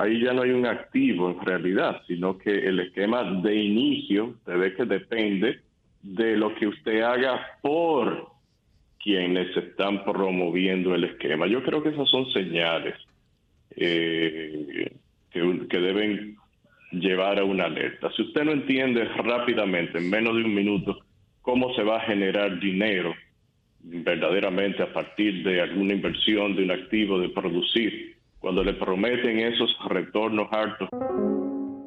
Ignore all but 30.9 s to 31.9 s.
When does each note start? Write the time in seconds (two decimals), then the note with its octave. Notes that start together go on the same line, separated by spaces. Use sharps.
30.93 B3
31.01 C4
31.09 F#4
31.18 G#3
31.26 C#4